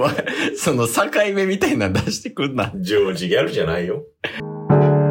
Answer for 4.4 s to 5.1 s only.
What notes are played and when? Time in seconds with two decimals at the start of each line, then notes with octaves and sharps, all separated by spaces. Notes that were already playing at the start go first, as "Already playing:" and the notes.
Already playing: D#2 D#3 G#3
4.69 D2 D3 F#3 D4 G#4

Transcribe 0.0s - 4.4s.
わその境目みたいなの出してくんな。ジョージギャルじゃないよ。